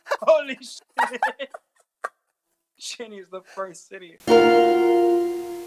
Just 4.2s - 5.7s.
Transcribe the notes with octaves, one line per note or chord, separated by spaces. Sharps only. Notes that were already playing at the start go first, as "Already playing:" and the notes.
F4 F#4 A#4 F5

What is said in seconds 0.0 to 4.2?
Holy shit. Shinny is the first city.